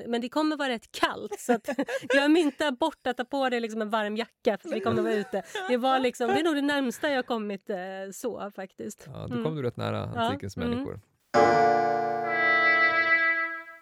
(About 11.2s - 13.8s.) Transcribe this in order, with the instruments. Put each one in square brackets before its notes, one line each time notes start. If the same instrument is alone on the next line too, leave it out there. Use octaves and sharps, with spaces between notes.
[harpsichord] A#2 D3
[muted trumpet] E4